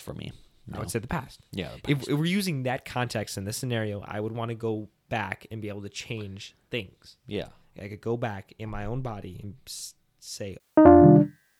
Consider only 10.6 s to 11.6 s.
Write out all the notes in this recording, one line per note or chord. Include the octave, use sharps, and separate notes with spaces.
D#4
F2 D4 F4
C3 D#3 G3